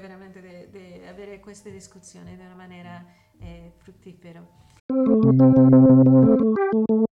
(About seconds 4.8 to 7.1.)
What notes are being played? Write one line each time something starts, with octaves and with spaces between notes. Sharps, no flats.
C4
A3
C3
C4
C3
C4
C3
C4
A3
A3
G4
A3
A3